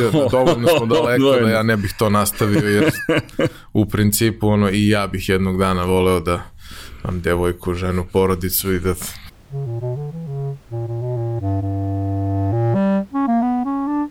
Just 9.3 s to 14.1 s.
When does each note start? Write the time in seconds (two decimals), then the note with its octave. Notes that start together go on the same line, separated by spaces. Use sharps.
9.51 C#3
9.66 A#2
9.81 B2
9.97 D3
10.12 E3
10.27 C#3
10.71 A#2
10.87 A#2
11.01 B2
11.17 A#2
11.40 G2
11.62 G2
12.52 A#2
12.75 G3
13.13 C#4
13.27 A#3
13.42 B3
13.65 C#4
13.87 D4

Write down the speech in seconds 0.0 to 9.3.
Da dovoljno smo daleko da ja ne bih to nastavio jer u principu ono i ja bih jednog dana voleo da mam devojku, ženu, porodicu i da